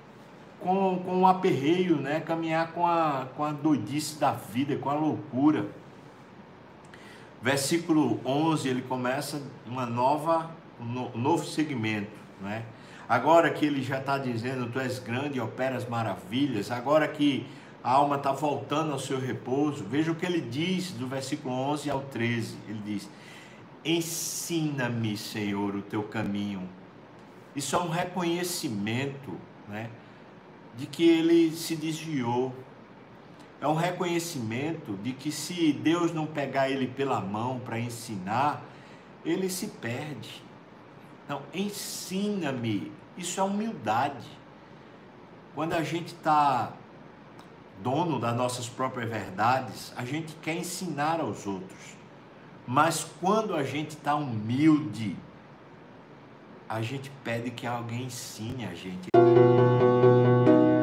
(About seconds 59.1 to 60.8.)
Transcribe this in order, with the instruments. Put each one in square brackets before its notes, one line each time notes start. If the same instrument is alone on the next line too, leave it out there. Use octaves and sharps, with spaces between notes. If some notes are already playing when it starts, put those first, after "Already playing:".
[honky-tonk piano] B2 F4
B2
B2
B2
B2
B2
B2 D#4